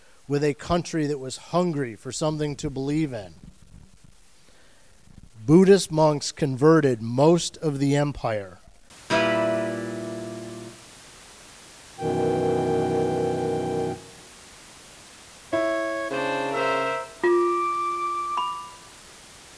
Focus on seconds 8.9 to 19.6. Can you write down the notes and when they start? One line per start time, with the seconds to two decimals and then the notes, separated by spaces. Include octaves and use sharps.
9.10 A#2 G3 E4 B4 E5
11.99 F#2 B2 D#3 E3 G5
15.53 E4 C#5
16.10 C#3 D4 C5
16.53 A#4 C5 E5
17.24 F4 D6
18.37 B5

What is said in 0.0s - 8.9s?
with a country that was hungry for something to believe in. Buddhist monks converted most of the empire